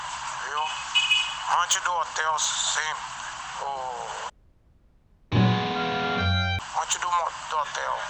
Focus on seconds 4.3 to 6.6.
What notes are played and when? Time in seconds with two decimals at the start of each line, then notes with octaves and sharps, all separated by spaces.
5.32 G2 A#2 F#3 G#3 B3
5.76 F5
6.18 F#2 G5